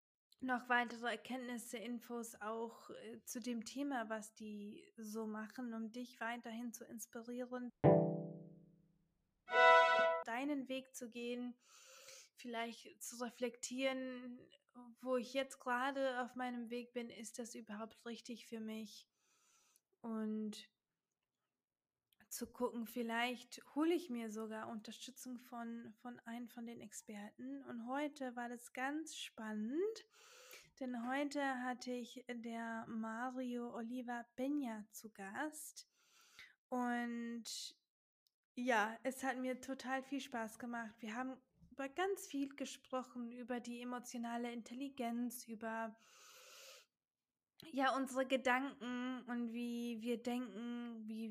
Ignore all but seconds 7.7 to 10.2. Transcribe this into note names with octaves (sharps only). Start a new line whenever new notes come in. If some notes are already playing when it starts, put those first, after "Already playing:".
D3 E3 G3
B4 E5 F#5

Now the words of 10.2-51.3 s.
deinen Weg zu gehen, vielleicht zu reflektieren, wo ich jetzt gerade auf meinem Weg bin, ist das überhaupt richtig für mich? Und zu gucken, vielleicht hole ich mir sogar Unterstützung von, von einem von den Experten. Und heute war das ganz spannend, denn heute hatte ich der Mario Oliva Benja zu Gast. Und ja, es hat mir total viel Spaß gemacht. Wir haben über ganz viel gesprochen, über die emotionale Intelligenz, über ja, unsere Gedanken und wie wir denken, wie